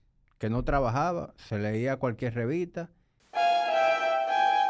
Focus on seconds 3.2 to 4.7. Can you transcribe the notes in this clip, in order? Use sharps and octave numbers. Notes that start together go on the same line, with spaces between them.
F5 G#5
E5 G5
G5 G#5